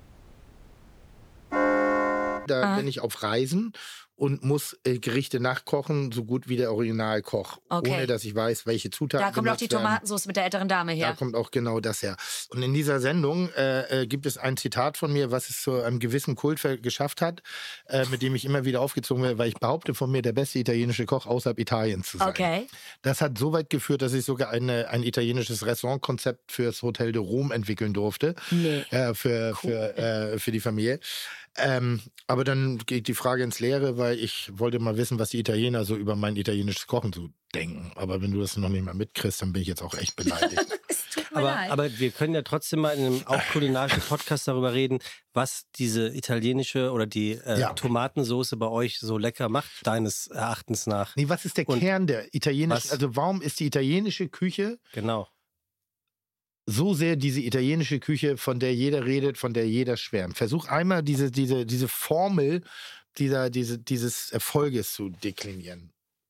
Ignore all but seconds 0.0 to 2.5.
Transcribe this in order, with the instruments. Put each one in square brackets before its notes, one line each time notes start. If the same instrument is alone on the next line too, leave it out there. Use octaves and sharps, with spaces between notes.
[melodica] G#3 F#4 F5 [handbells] D4 C5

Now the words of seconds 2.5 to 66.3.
Da Ah. bin ich auf Reisen und muss äh, Gerichte nachkochen, so gut wie der Originalkoch. Okay. Ohne dass ich weiß, welche Zutaten Da kommt auch die. Tomatensauce mit der älteren Dame Da her. kommt auch genau das her. Und in dieser Sendung äh, äh, gibt es ein Zitat von mir, was es zu einem gewissen Kult ver- geschafft hat, äh, mit dem ich immer wieder aufgezogen werde, weil ich behaupte von mir, der beste italienische Koch außerhalb Italiens zu sein. Okay. Das hat so weit geführt, dass ich sogar eine, ein italienisches Restaurantkonzept fürs Hotel de Rom entwickeln durfte. Nee. Äh, für, für, äh, für die Familie. Ähm, aber dann geht die Frage ins Leere, weil ich wollte mal wissen, was die Italiener so über mein italienisches Kochen so denken. Aber wenn du das noch nicht mal mitkriegst, dann bin ich jetzt auch echt beleidigt. Aber, leid. aber wir können ja trotzdem mal in einem auch kulinarischen Podcast darüber reden, was diese italienische oder die äh, Ja. Tomatensoße bei euch so lecker macht, deines Erachtens nach. Nee, was ist der Und Kern der italienischen, also warum ist die italienische Küche Genau. So sehr diese italienische Küche, von der jeder redet, von der jeder schwärmt? Versuch einmal diese, diese, diese Formel dieser, diese, dieses Erfolges zu deklinieren.